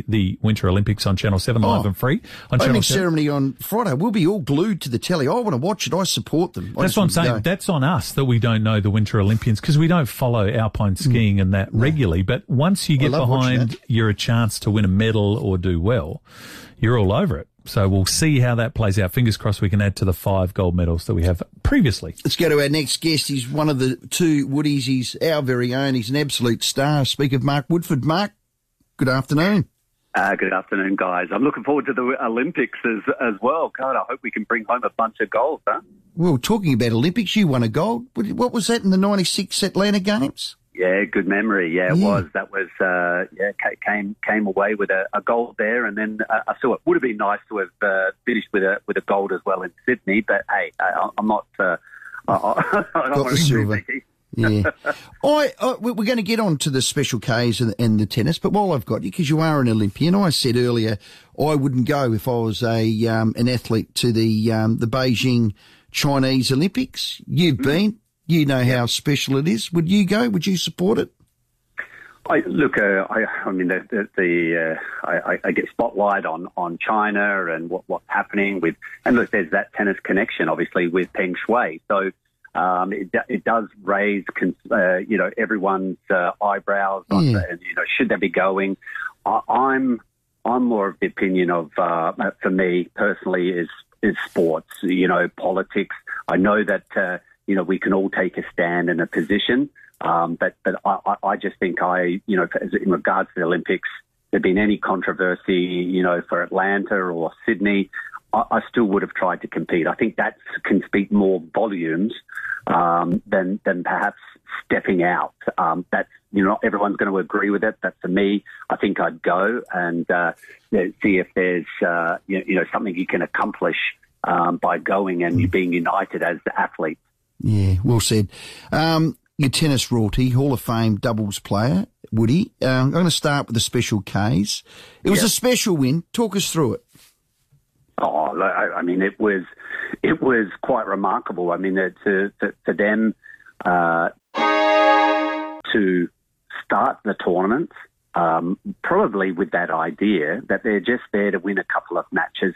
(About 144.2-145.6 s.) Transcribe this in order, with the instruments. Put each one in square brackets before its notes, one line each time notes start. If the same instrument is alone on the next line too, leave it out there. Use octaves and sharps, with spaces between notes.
[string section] D#4 G#4 C#5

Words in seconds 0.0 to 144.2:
the Winter Olympics on Channel 7 live Oh. and free. On Channel Opening 7. ceremony on Friday. We'll be all glued to the telly. I want to watch it. I support them. I That's what I'm saying. go. That's on us that we don't know the Winter Olympians because we don't follow alpine skiing and that regularly. But once you get behind, you're a chance to win a medal or do well. You're all over it. So we'll see how that plays out. Fingers crossed we can add to the five gold medals that we have previously. Let's go to our next guest. He's one of the two Woodies. He's our very own. He's an absolute star. Speak of Mark Woodford. Mark, good afternoon. Uh, good afternoon, guys. I'm looking forward to the Olympics as as well. God, I hope we can bring home a bunch of gold, huh? Well, talking about Olympics, you won a gold. What what was that in the 96 Atlanta Games? Yeah, good memory. Yeah, it Yeah. was. That was uh, yeah came came away with a, a gold there, and then uh, I saw it would have been nice to have uh, finished with a with a gold as well in Sydney. But hey, I, I'm not. Uh, I, I, I don't Got the silver. Yeah. I, I, we- we're going to get on to the special Ks and, and the tennis, but while I've got you, because you are an Olympian, I said earlier I wouldn't go if I was a um, an athlete to the um, the Beijing Chinese Olympics. You've been, you know how special it is. Would you go? Would you support it? I look. Uh, I, I mean, the, the, the uh, I, I- get spotlight on on China and what what's happening with, and look, there's that tennis connection, obviously, with Peng Shuai. So um, it it does raise, uh, you know, everyone's uh, eyebrows on, Yeah. and you know, should they be going? I, I'm I'm more of the opinion of, uh, for me personally, is is sports. You know, politics. I know that uh, you know we can all take a stand and a position, um, but but I, I- just think I you know in regards to the Olympics, there been any controversy, you know, for Atlanta or Sydney. I, I still would have tried to compete. I think that can speak more volumes um, than than perhaps stepping out. Um, that's you know not everyone's going to agree with it, but for me, I think I'd go and uh, see if there's uh, you, know something you can accomplish um, by going and being united as the athlete. Yeah, well said. Um, your tennis royalty, Hall of Fame doubles player, Woody. Um, I'm going to start with the special Ks. It was Yeah. a special win. Talk us through it. Oh, I, I mean, it was it was quite remarkable. I mean, uh, to, to for them uh,